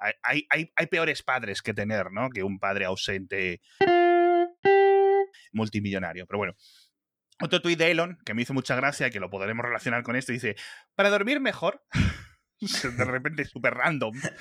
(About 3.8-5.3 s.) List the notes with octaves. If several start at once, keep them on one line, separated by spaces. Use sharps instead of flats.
G4
F4
G4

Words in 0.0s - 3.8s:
hay, hay, hay peores padres que tener, ¿no? Que un padre ausente